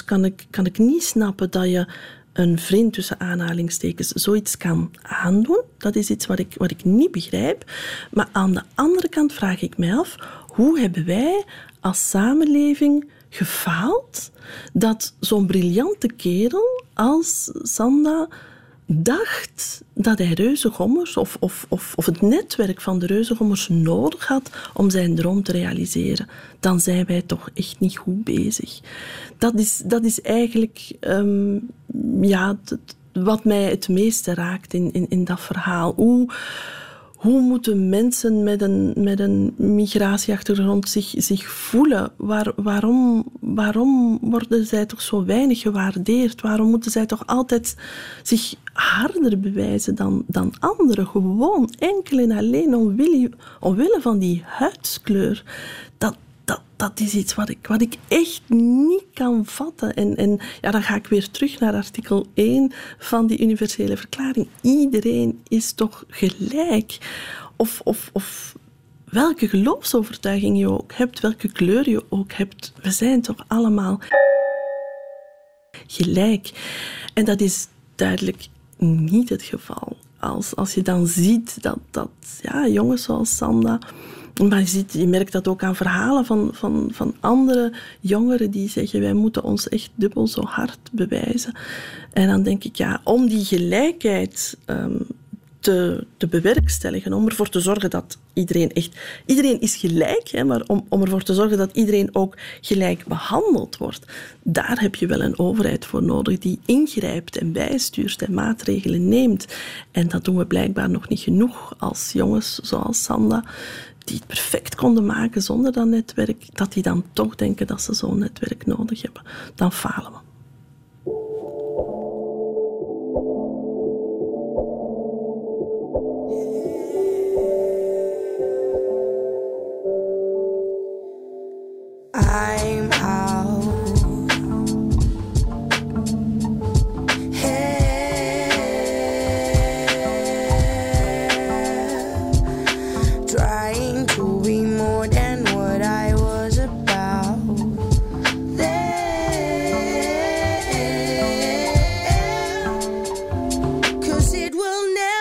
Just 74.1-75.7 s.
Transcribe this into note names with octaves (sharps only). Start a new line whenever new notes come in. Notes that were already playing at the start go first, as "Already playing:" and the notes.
C#5 D5 G5 G#5 A6 A#6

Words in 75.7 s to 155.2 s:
gelijk. En dat is duidelijk niet het geval. Als, als je dan ziet dat, dat ja, jongens zoals Sanda maar je, ziet, je merkt dat ook aan verhalen van, van, van andere jongeren die zeggen wij moeten ons echt dubbel zo hard bewijzen. En dan denk ik, ja, om die gelijkheid um, te, te bewerkstelligen, om ervoor te zorgen dat iedereen echt... Iedereen is gelijk, hè, maar om, om ervoor te zorgen dat iedereen ook gelijk behandeld wordt, daar heb je wel een overheid voor nodig die ingrijpt en bijstuurt en maatregelen neemt. En dat doen we blijkbaar nog niet genoeg als jongens zoals Sanda, die het perfect konden maken zonder dat netwerk, dat die dan toch denken dat ze zo'n netwerk nodig hebben. Dan falen we. I'm